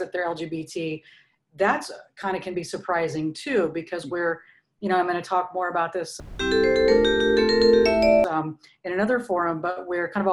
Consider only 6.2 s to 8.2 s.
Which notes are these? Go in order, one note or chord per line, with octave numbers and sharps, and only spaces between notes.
G3 C4 E4 G4
A4
C5
A4
A3 D4 F4 A#4
G4
G4
A3 C4 F4 A4
A#4
A#4
G4
A3 E4 E5
D5